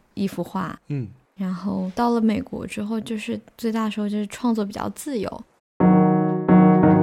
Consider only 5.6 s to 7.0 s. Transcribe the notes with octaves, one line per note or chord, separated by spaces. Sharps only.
D#3 F#3
D#3 F#3
D#3 F#3